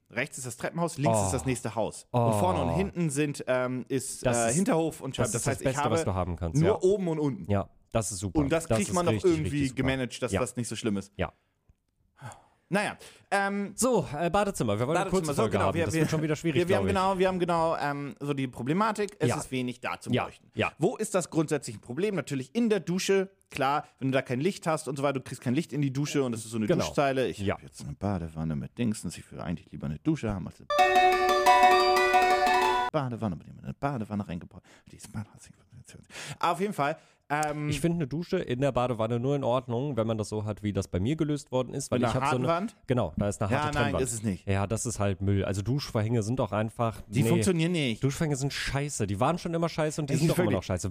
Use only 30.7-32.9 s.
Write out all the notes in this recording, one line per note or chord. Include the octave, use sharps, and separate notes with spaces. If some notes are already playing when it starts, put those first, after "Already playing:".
Already playing: D5
F#4
F#4
D5
D5
F#4 B5
F#4
D6
D5
B4 B5
F#4
F#5
D5
F#4 A5
B5
A5
B4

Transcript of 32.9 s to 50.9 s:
Badewanne, aber die haben eine Badewanne reingebaut. Auf jeden Fall, ähm, Ich finde eine Dusche in der Badewanne nur in Ordnung, wenn man das so hat, wie das bei mir gelöst worden ist. Weil Mit ich habe so eine, Wand? Genau, da ist eine Ja, harte nein, Trennwand. ist es nicht. Ja, das ist halt Müll. Also Duschvorhänge sind auch einfach. die nee. funktionieren nicht. Duschvorhänge sind scheiße. Die waren schon immer scheiße und die Ich sind doch immer noch scheiße.